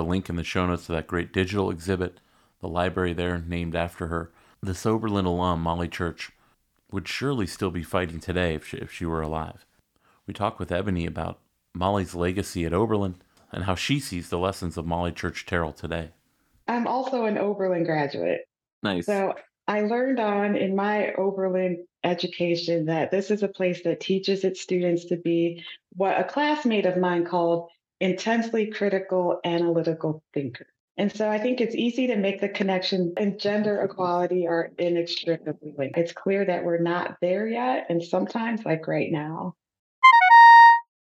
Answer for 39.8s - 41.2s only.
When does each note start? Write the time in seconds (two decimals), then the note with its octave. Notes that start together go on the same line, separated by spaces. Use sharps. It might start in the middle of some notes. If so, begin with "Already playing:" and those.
40.04 C6
40.12 A#5
40.21 F#5
40.30 A#5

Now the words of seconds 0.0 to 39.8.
link in the show notes to that great digital exhibit, the library there named after her. This Oberlin alum, Molly Church, would surely still be fighting today if she, if she were alive. We talk with Ebony about Molly's legacy at Oberlin and how she sees the lessons of Molly Church Terrell today. I'm also an Oberlin graduate. Nice. So I learned on in my Oberlin education that this is a place that teaches its students to be what a classmate of mine called intensely critical analytical thinkers. And so I think it's easy to make the connection and gender equality are inextricably linked. It's clear that we're not there yet. And sometimes, like right now,